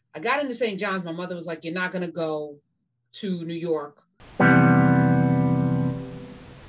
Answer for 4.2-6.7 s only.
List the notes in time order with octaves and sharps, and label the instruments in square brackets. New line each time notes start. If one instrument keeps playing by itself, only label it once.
[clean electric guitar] F2 C3 E3 G3 B3